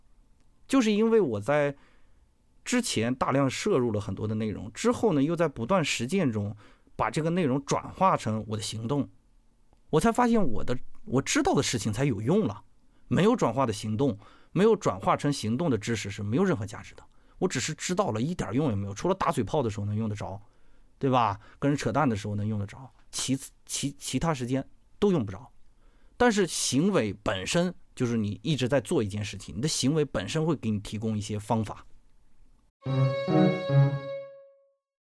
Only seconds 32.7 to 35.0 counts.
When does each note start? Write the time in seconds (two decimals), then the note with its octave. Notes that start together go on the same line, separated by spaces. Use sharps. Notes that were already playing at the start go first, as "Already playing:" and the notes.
32.86 C3 C#5
33.28 D#3 F#3
33.69 C#3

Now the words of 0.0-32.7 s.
就是因为我在之前大量摄入了很多的内容，之后呢又在不断实践中把这个内容转化成我的行动，我才发现我的我知道的事情才有用了，没有转化的行动。没有转化成行动的知识是没有任何价值的。我只是知道了一点用也没有，除了打嘴炮的时候能用得着，对吧？跟人扯淡的时候能用得着，其其其他时间都用不着。但是行为本身就是你一直在做一件事情，你的行为本身会给你提供一些方法，